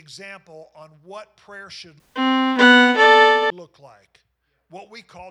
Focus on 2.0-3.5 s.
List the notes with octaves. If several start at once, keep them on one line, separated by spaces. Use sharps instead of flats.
C4
B3 F#5
A4 D5